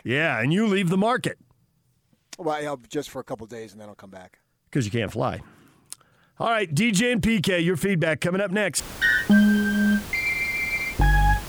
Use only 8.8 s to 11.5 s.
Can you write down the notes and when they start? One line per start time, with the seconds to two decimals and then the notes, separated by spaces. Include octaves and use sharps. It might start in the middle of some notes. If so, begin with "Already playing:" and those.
9.02 F#6 G6 A6 A#6
9.30 G#3 G6
10.13 C7 D7
10.99 G1 G#5 G#6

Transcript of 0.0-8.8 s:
Yeah, and you leave the market Well, yeah, just for a couple days and then I'll come back. because you can't fly. All right, DJ and PK, your feedback coming up next.